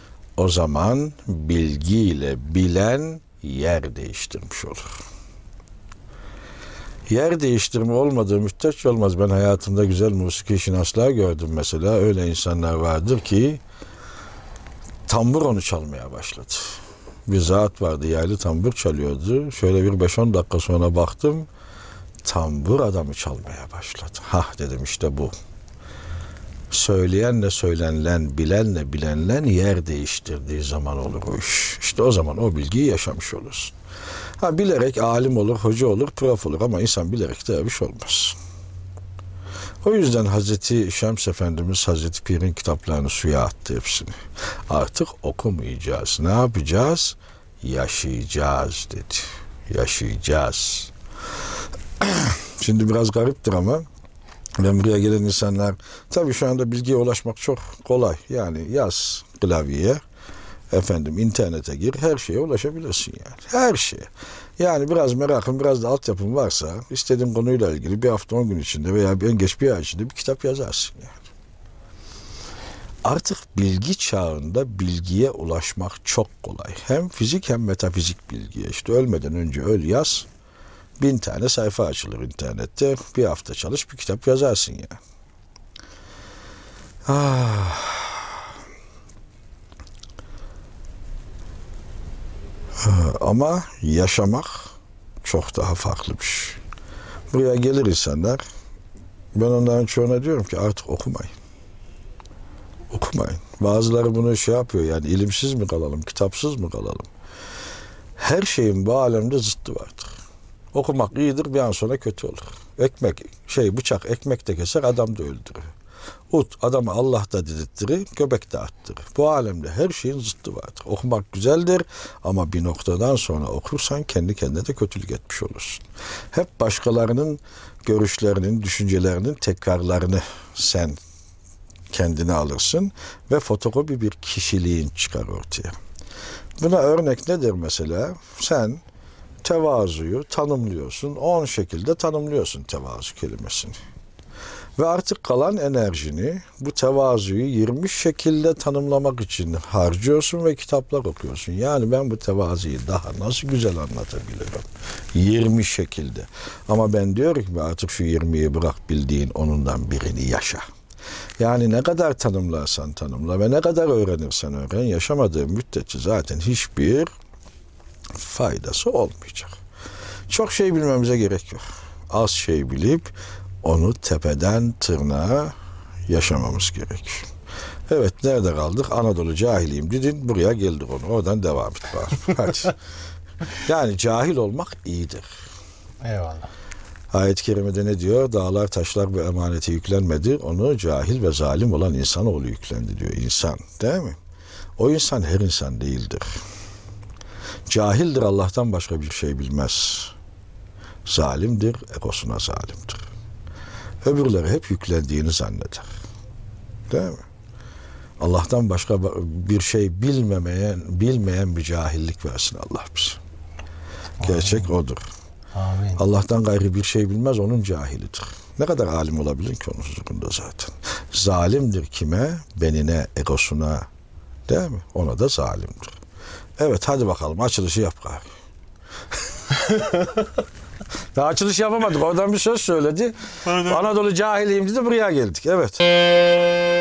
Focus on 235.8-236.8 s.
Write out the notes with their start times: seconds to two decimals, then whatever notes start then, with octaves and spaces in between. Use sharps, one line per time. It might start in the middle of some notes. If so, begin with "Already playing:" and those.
Already playing: F3 C5
236.41 C5